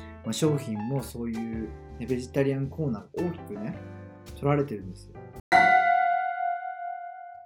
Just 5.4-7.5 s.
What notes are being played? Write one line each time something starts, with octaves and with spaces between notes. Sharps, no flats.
F5 F#5 B6